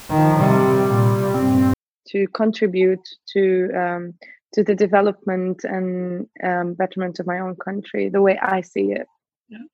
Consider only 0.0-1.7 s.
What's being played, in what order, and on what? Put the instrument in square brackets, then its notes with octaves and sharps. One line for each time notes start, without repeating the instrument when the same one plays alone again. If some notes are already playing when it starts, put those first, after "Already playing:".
[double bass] D#3
[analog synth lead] F3
[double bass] C3 [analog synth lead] G3
[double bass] A#2
[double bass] G2 [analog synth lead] C4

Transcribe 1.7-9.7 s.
to contribute to um, to the development and um, betterment of my own country the way I see it.